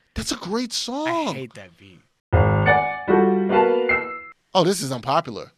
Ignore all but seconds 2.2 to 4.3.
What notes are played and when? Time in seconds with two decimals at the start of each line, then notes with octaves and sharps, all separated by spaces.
2.33 G#1 F5
2.66 D5 F#5 G#5 A6 C#7
3.08 G3 F4 F#4 A4
3.49 A#3 B3 F#4 B4 F5 A5
3.89 E6 C7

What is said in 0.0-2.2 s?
That's a great song. I hate that beat.